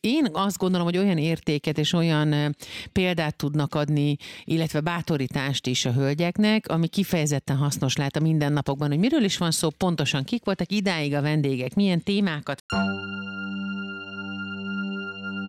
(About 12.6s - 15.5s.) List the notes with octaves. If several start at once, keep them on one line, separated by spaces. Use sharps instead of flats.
G2 F6